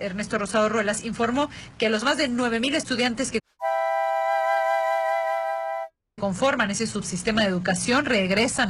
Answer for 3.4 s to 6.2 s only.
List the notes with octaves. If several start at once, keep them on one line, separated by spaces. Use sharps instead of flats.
E5 G5 B5